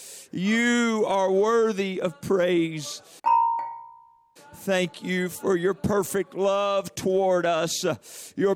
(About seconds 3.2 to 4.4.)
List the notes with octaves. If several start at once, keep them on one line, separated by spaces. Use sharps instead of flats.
G5 A#5 B5
G5